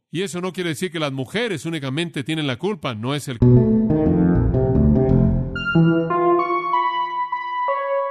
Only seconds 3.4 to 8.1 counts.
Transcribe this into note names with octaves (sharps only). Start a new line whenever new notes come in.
B2
A3
D#3
F2
A#1
C3
D2
C3
F1
F6
E3
F4
C#6
B5
B5
C#5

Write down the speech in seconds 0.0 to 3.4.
Y eso no quiere decir que las mujeres únicamente tienen la culpa, no es el